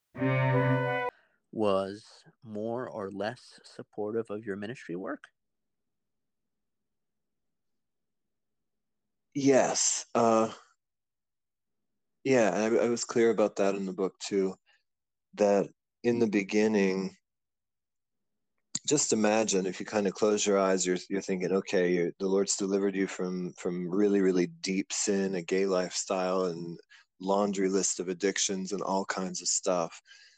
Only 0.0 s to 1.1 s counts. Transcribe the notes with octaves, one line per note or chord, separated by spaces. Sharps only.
C3 D5
B4
F#5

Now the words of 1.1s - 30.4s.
was more or less supportive of your ministry work? Yes. Uh, yeah, I, I was clear about that in the book too. That in the beginning, just imagine if you kind of close your eyes, you're you're thinking, okay, you're, the Lord's delivered you from from really really deep sin, a gay lifestyle, and laundry list of addictions and all kinds of stuff.